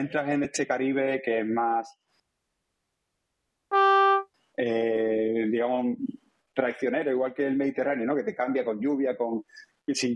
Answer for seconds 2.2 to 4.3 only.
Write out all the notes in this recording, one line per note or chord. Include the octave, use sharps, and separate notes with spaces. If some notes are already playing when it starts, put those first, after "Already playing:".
G4